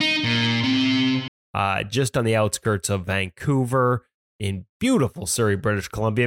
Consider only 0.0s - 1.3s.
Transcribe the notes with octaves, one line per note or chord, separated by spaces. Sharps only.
D#4
A#2
C3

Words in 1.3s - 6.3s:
uh, just on the outskirts of Vancouver in beautiful Surrey, British Columbia.